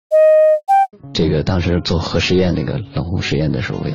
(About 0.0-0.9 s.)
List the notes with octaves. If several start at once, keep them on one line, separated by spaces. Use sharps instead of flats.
D#5
G5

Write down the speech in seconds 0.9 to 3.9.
这个当时做核实验那个冷冻实验的时候